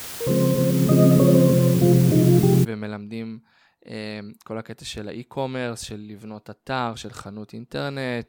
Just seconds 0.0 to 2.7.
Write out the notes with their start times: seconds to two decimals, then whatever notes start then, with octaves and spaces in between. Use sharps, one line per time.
0.20 A#4
0.26 C#3 F3 G#3 C4 C5
0.58 C#3 F3 G#3 C4
0.89 C#3 F3 G#3 C4 D#5
1.20 C#3 F3 G#3 C4 C#5
1.35 C5
1.50 C3 F3 G#3
1.81 C3 F3 G#3 F4
2.12 C3 F3 G#3 D#4
2.27 F4
2.43 C3 F3 G#3 G4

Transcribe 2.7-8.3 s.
ומלמדים כל הקטע של האי-קומרס, של לבנות אתר, של חנות אינטרנט,